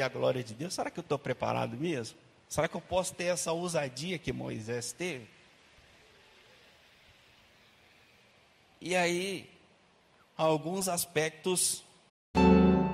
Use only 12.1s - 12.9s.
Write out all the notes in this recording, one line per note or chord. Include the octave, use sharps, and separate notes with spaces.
D#2 F#3 G#3 C4 A4 A5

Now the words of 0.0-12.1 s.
a glória de Deus, será que eu estou preparado mesmo? Será que eu posso ter essa ousadia que Moisés teve? E aí, alguns aspectos